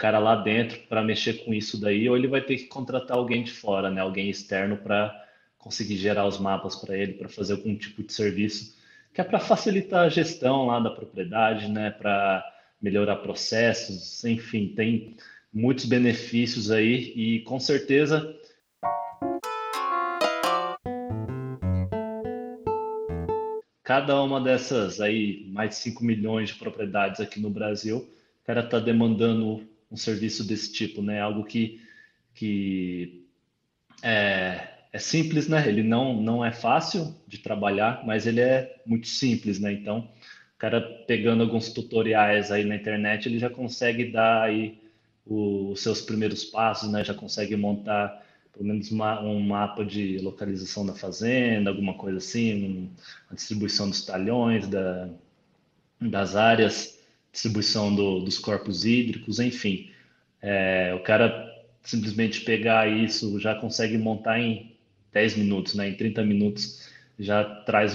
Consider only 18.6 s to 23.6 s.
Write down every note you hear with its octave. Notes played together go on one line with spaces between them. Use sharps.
D5 F5 F#5 A#5 C#6
C#4 E4 F4
A4 B4
C4 C#4 F#4
F4
E4 B4 D#5 F5
F3 F#4 D5
B3
A2
C3
F#2
A3
B3
A4
E2
A4